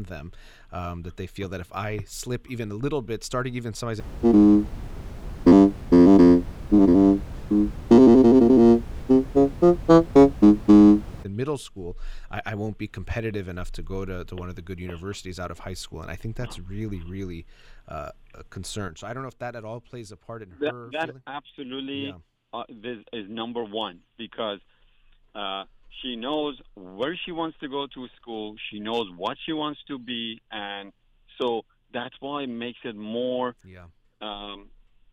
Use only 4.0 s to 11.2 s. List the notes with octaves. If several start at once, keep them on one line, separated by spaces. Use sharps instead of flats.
A#2
G#2
F2
G2
F2
G2
F2
G#2
G2
F2
G2
G#2
A#2
C3
A#2
C3
A#2
C3
A#2
C3
A#2
C3
C#3
F3
E3
C#3
G#2
G#2